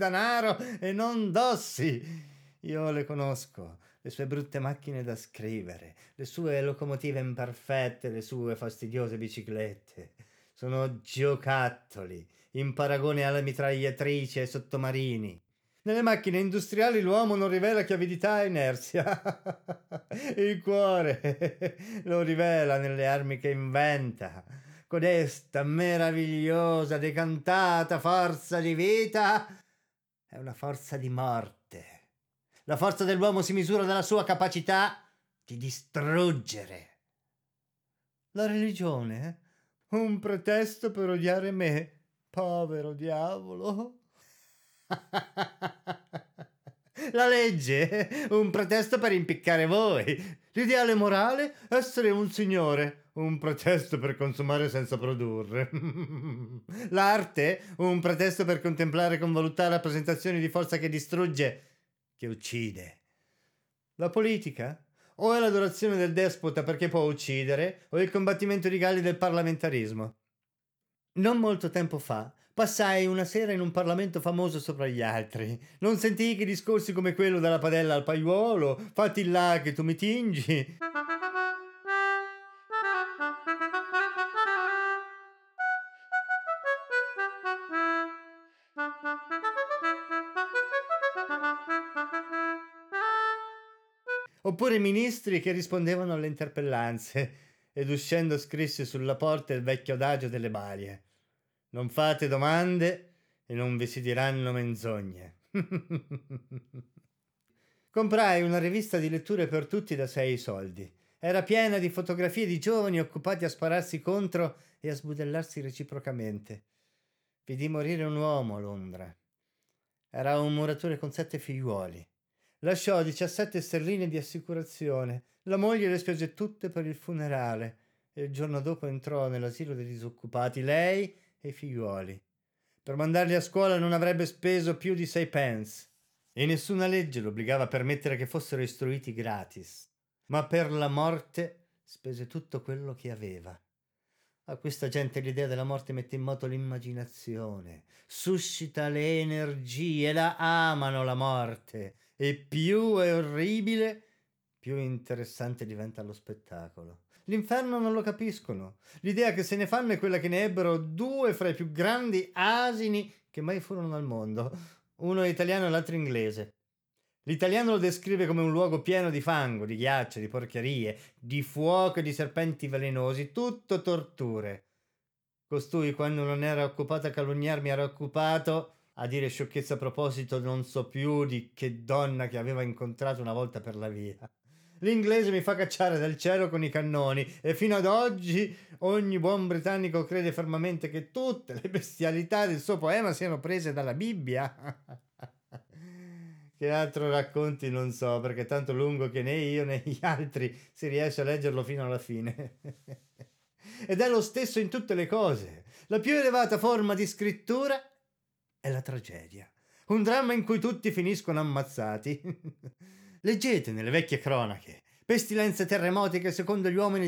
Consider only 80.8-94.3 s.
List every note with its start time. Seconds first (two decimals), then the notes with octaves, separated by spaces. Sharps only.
80.81 E4
80.95 D4
81.09 E4
81.22 F#4
81.34 F#4
81.87 G4
82.72 A4
82.83 G4
82.94 F#4
83.20 D4
83.47 E4
83.61 E4
83.73 F#4
83.93 F#4
84.00 G4
84.17 F#4
84.36 A4
84.46 G4
84.57 F#4
84.67 G4
85.59 F#5
86.13 F#5
86.30 F#5
86.47 E5
86.65 C#5
86.91 B4
87.18 G4
87.45 F#4
87.71 E4
88.78 D4
89.04 D4
89.31 E4
89.43 A4
89.57 C#5
89.70 D5
89.83 E4
90.10 E4
90.36 F#4
90.54 B4
90.72 C#5
90.90 E5
91.02 C#5
91.16 F#4
91.30 D4
91.42 D4
91.69 E4
91.96 D4
92.13 E4
92.31 E4
92.93 G4
93.01 A4
94.08 B4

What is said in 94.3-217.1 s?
oppure ministri che rispondevano alle interpellanze, ed uscendo scrissi sulla porta il vecchio adagio delle balie. Non fate domande e non vi si diranno menzogne. Comprai una rivista di letture per tutti da sei soldi era piena di fotografie di giovani occupati a spararsi contro e a sbudellarsi reciprocamente. Vidi morire un uomo a Londra. Era un muratore con sette figliuoli. Lasciò 17 sterline di assicurazione. La moglie le spese tutte per il funerale e il giorno dopo entrò nell'asilo dei disoccupati, lei e i figliuoli. Per mandarli a scuola non avrebbe speso più di sei pence e nessuna legge lo obbligava a permettere che fossero istruiti gratis ma per la morte spese tutto quello che aveva. A questa gente l'idea della morte mette in moto l'immaginazione, suscita le energie, la amano la morte e più è orribile, più interessante diventa lo spettacolo. L'inferno non lo capiscono. L'idea che se ne fanno è quella che ne ebbero due fra i più grandi asini che mai furono al mondo, uno italiano e l'altro inglese. L'italiano lo descrive come un luogo pieno di fango, di ghiaccio, di porcherie, di fuoco e di serpenti velenosi, tutto torture. Costui, quando non era occupato a calunniarmi, era occupato a dire sciocchezza a proposito non so più di che donna che aveva incontrato una volta per la via. L'inglese mi fa cacciare dal cielo con i cannoni e fino ad oggi ogni buon britannico crede fermamente che tutte le bestialità del suo poema siano prese dalla Bibbia. Che altro racconti non so, perché è tanto lungo che né io né gli altri si riesce a leggerlo fino alla fine. Ed è lo stesso in tutte le cose. La più elevata forma di scrittura è la tragedia. Un dramma in cui tutti finiscono ammazzati. Leggete nelle vecchie cronache. Pestilenze terremoti che secondo gli uomini